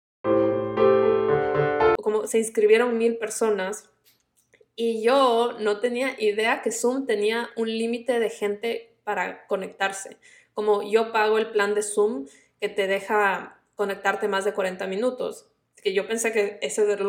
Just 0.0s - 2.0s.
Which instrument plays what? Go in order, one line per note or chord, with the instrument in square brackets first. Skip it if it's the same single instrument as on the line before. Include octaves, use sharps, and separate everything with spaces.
[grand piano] A2 G4 C5
A2
A3 G4 C5
A3
D3
D3
F4 A4